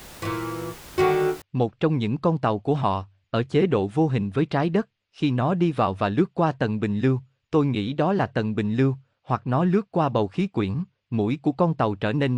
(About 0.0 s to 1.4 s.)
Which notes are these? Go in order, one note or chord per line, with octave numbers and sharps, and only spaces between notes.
A#2 E3
D3 D#3 F#4